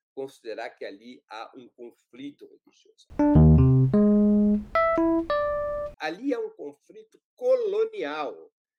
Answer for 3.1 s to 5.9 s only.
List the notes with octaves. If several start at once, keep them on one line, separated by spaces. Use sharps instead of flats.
D4
D#2
C3
G#3
E5
E4
D5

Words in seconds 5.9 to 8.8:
Ali há um conflito colonial